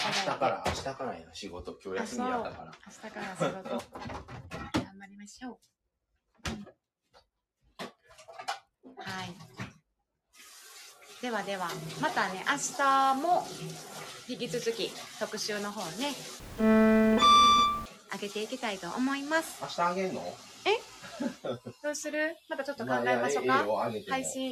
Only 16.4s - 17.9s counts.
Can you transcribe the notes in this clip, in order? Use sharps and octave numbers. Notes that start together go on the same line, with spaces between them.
A3
D6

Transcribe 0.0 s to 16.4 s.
日から、明日からやな、仕事。今日休みやったから。明日から仕事、頑張りましょう。はい。ではでは、またね、明日も引き続き特集の方ね、